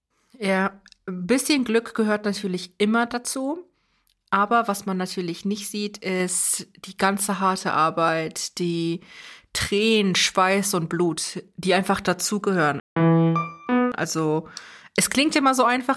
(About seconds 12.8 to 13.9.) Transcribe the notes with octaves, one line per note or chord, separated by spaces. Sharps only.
E3
D6
B3